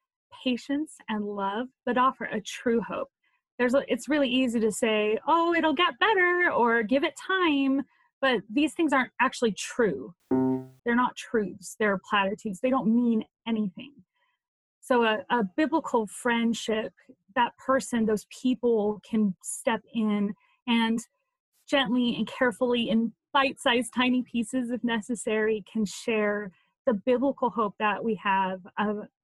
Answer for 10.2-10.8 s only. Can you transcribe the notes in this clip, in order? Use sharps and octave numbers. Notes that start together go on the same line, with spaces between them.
C3